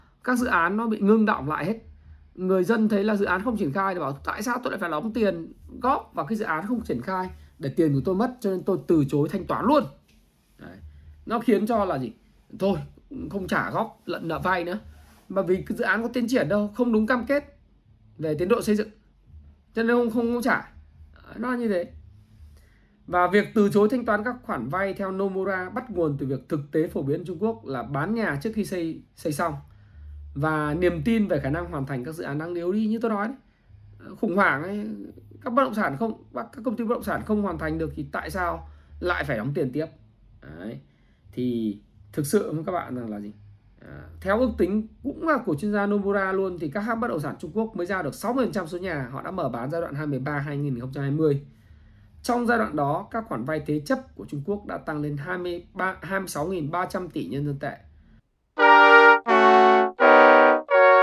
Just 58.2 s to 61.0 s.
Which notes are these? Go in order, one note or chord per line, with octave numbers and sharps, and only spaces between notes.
D4 G4 A#4 D5
A3 C#4 F#4
B3 D#4 G4 A#4 C#5
F#4 A#4 C#5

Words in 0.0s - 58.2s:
các dự án nó bị ngưng động lại hết. Người dân thấy là dự án không triển khai thì bảo, tại sao tôi lại phải đóng tiền góp vào cái dự án không triển khai để tiền của tôi mất, cho nên tôi từ chối thanh toán luôn? Đấy. nó khiến cho là gì? Thôi, không trả góp lận nợ vay nữa. Mà vì cái dự án có tiến triển đâu, không đúng cam kết về tiến độ xây dựng. Cho nên không không, không trả. Nó như thế. Và việc từ chối thanh toán các khoản vay theo Nomura bắt nguồn từ việc thực tế phổ biến Trung Quốc là bán nhà trước khi xây xây xong. Và niềm tin về khả năng hoàn thành các dự án đang yếu đi như tôi nói đấy. khủng hoảng ấy, các bất động sản không các công ty bất động sản không hoàn thành được thì tại sao lại phải đóng tiền tiếp? Đấy. thì thực sự với các bạn rằng là gì? Ờ, theo ước tính cũng là của chuyên gia Nomura luôn thì các hãng bất động sản Trung Quốc mới giao được 60% số nhà họ đã mở bán giai đoạn 2013 2020 trong giai đoạn đó, các khoản vay thế chấp của Trung Quốc đã tăng lên 23 26.300 tỷ nhân dân tệ.